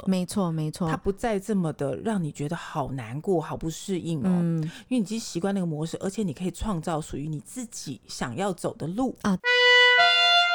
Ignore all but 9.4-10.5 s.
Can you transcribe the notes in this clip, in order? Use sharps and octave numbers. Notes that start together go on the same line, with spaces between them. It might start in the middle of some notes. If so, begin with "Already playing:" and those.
B4
F5